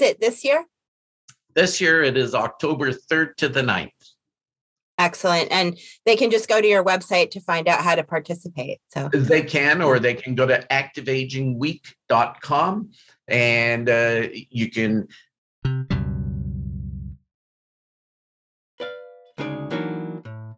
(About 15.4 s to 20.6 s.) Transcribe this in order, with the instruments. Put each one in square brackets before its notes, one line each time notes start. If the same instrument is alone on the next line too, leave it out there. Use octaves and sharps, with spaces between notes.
[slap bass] C3
C#2 F#2 B2 G3
[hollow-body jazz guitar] B4 D5 F5
D2 C#3 G#3 D#4 G#4 D5
E3 F#3 A#3 D4 D#4 F#4
A2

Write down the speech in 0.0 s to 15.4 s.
it this year? This year it is October 3rd to the 9th. Excellent. And they can just go to your website to find out how to participate. So they can, or they can go to activeagingweek.com and uh, you can